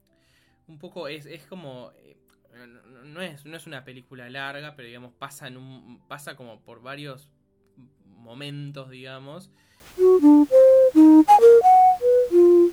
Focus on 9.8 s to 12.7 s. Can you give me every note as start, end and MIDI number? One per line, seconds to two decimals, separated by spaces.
9.99 10.20 66
10.21 10.43 62
10.51 10.88 72
10.95 11.20 63
11.28 11.39 80
11.41 11.61 70
11.63 11.89 78
12.02 12.21 71
12.32 12.64 65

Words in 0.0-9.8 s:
un poco es, es como... eh, no es, no es una película larga, pero digamos, pasa, en un, pasa como por varios momentos, digamos.